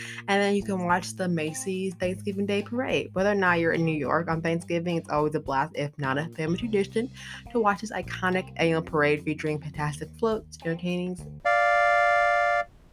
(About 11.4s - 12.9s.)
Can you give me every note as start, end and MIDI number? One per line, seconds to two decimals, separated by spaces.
11.45 12.61 74
11.45 12.61 77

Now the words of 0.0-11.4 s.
And then you can watch the Macy's Thanksgiving Day Parade. Whether or not you're in New York on Thanksgiving, it's always a blast, if not a family tradition, to watch this iconic annual parade featuring fantastic floats, entertainings,